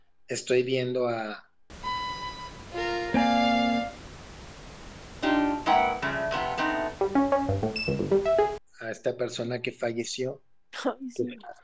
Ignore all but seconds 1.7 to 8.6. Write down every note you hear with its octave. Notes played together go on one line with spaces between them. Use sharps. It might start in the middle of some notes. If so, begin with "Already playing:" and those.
B5
F4 A#4
A#3 C4 D5 F5 G#5
D4 D#4 F4 G4
G#3 A#3 E4 B4 F#5 G5
C#3 F3 G3 A3
F2 C3 B3 F4
A3 B3 C4 D#4
G3
C#4
C#4
G2
A2
E7
C#2
G1
G3
E5
G#4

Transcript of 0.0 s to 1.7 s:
Estoy viendo a,